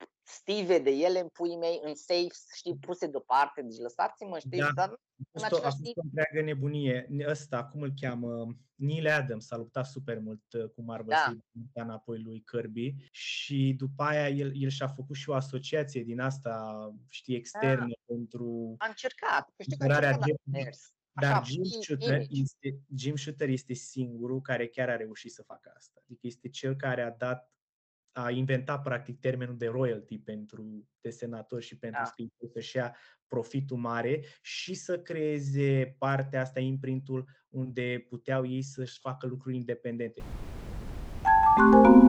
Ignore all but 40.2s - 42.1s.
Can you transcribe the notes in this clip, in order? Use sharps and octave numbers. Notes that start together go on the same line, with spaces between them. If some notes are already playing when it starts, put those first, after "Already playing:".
G5 A5 G#6
A5 D6
A3 C4 G4 C6 C#6 F#6
A#4 C5 G#5
B3 C4 F#4 F5 A#5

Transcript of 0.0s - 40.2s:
stive de ele în pui mei, în safe, știi, puse deoparte, deci lăsați-mă, știi, da. dar în același timp... o întreagă nebunie. Ăsta, cum îl cheamă, Neil Adams s-a luptat super mult uh, cu Marvel da. să înapoi lui Kirby și după aia el, el și-a făcut și o asociație din asta, știi, externă da. pentru... A încercat, că știi că a încercat dar Jim Shooter, este, Jim Shooter este singurul care chiar a reușit să facă asta. Adică este cel care a dat a inventat practic termenul de royalty pentru desenatori și pentru da. scriitori să-și ia profitul mare și să creeze partea asta, imprintul, unde puteau ei să-și facă lucruri independente